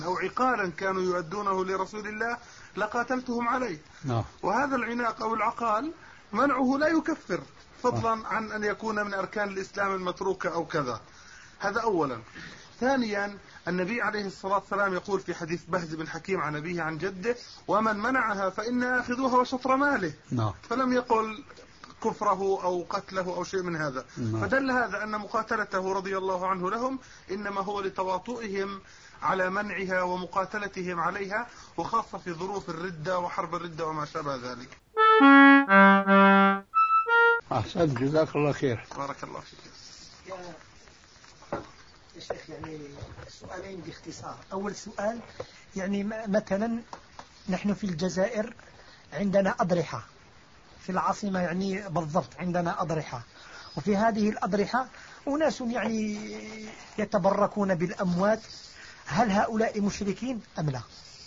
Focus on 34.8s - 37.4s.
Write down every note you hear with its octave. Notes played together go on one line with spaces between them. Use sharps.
A4
C#4
G3
G3
E6
A#4